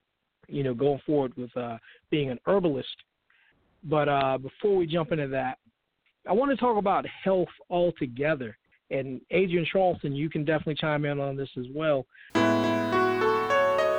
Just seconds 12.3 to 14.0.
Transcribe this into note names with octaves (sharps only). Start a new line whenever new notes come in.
A2 G#3 B3 E4
E4
F#4
A4
C#5
D#5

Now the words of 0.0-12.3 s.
you know, going forward with uh, being an herbalist. But uh, before we jump into that, I want to talk about health altogether. And Adrienne Charleston, you can definitely chime in on this as well.